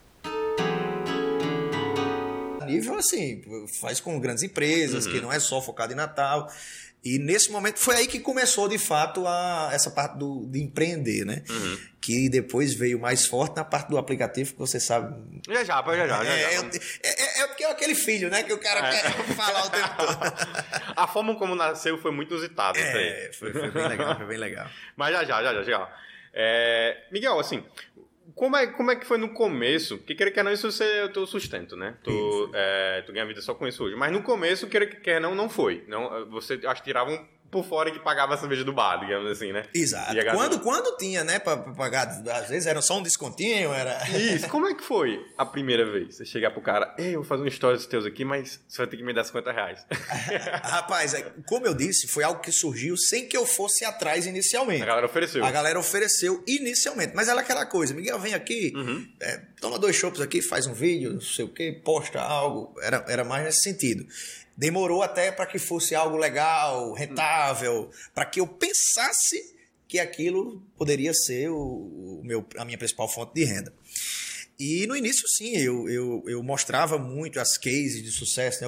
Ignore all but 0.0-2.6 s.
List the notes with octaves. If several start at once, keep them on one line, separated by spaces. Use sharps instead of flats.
D#4 A4 A5
E3 F#3 G#3 B3 C4 G4
A3 C#4 E4 G#4
D3 E3
G#2 C#3 A3 F#4 B5
B3 C#4 D#4 F#4 G4